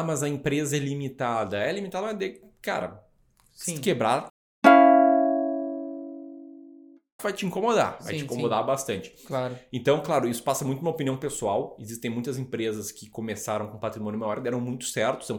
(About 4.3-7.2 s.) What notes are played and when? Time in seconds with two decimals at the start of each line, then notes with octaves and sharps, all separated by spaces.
4.64 C#4 E4 F5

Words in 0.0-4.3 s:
mas a empresa é limitada. É limitada, mas, de, cara, Sim. se quebrar,